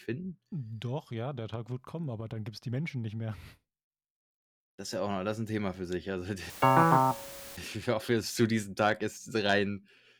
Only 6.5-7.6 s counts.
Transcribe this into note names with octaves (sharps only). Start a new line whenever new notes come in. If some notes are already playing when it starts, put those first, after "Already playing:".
C3 C#5
E3
C3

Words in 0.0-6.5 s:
finden? Doch, ja, der Tag wird kommen, aber dann gibt es die Menschen nicht mehr. Das ist ja auch noch, das ist ein Thema für sich. Also